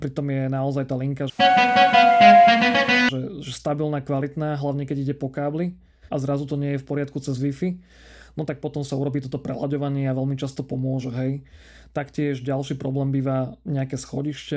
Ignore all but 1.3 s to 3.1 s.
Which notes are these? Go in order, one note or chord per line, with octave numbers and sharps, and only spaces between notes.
C#4 F#5
B3
C#4
B3 F5
G#3
A#3
B3
C#4
B3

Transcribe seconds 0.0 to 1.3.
pritom je naozaj tá linka,